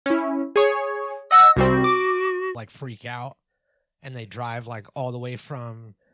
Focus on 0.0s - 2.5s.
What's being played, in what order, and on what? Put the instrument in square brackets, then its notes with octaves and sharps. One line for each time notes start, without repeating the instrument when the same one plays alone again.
[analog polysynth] C#4 E4
G#4 C#5
[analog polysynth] D#5 F#5 A#6 [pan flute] E6
[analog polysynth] C2 G3 C4 [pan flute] F#4
[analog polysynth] D6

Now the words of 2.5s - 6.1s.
like freak out and they drive like all the way from